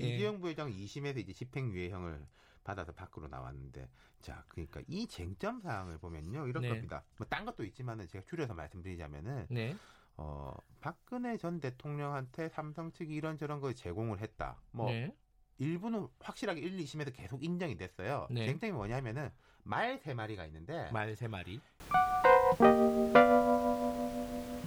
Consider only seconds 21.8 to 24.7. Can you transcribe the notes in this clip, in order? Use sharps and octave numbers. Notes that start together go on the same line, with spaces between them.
F#5 D6
B4 C5 F#5 A#5 B5
A#3 G4 D#5
B3 B4 D5 F5 B5